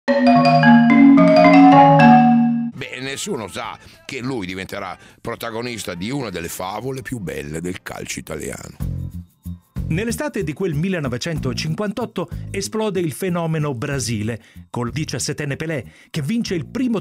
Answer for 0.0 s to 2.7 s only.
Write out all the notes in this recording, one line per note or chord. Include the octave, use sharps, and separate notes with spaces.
B3 C#5
F5
D#3
F5
A#3
C#4
F3 D#5
D#5
F5
C#4
F#5
D#3 G#5
A#3 F#5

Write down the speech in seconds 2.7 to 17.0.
Beh, nessuno sa che lui diventerà protagonista di una delle favole più belle del calcio italiano. Nell'estate di quel 1958 esplode il fenomeno Brasile, col diciassettenne Pelé, che vince il primo